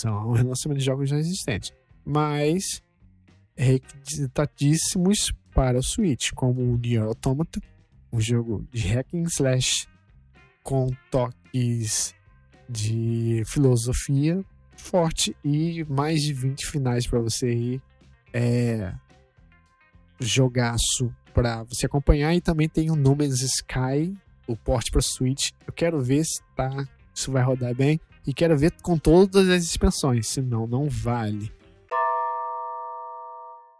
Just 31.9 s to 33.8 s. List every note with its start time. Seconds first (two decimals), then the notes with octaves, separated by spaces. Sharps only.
31.91 B4 E5 A#5 C6 D6 A6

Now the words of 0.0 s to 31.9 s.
São relançamentos de jogos já existentes. Mas requisitadíssimos para o Switch, como o Nier Automata, um jogo de hack and slash com toques de filosofia forte e mais de 20 finais para você ir é, jogaço para você acompanhar e também tem o No Man's Sky, o porte para Switch. Eu quero ver se tá, isso vai rodar bem e quero ver com todas as expansões, senão não vale.